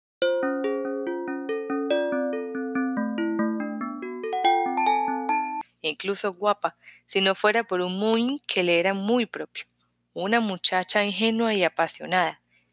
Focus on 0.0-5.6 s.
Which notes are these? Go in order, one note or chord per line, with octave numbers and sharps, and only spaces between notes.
F4 C5
C#4
G#4
C#4
F4
C#4
A4
C#4
F4 D5
C4
A4
C4
C4
A3
E4
A3
D4
B3
F#4
A4
F#5
F4 G5
C4
A5
A4 G#5
C4
D#4 A5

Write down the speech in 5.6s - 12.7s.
e incluso guapa, si no fuera por un muy que le era muy propio, una muchacha ingenua y apasionada,